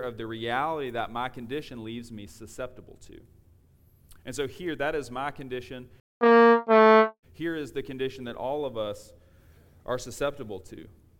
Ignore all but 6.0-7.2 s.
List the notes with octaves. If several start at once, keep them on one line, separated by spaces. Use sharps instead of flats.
A#3
A3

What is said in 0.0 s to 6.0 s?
of the reality that my condition leaves me susceptible to. And so here, that is my condition.